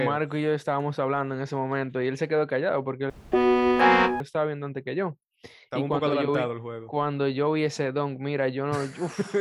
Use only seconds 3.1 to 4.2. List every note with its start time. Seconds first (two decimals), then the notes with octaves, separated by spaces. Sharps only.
3.33 B3 F#4 D#5
3.79 F#3 A#3 C4 G#5